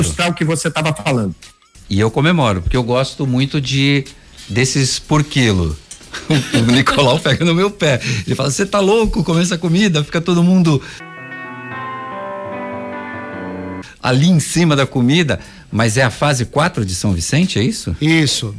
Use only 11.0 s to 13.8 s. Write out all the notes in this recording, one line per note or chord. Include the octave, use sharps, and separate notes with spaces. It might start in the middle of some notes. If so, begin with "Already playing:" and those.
Already playing: E3 F#4
C3
F#4
B2
A2 C4
G3
A2
G2 B3
A2
G2 D4
A2
F#2 A2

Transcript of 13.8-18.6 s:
ali em cima da comida. Mas é a fase 4 de São Vicente, é isso? Isso.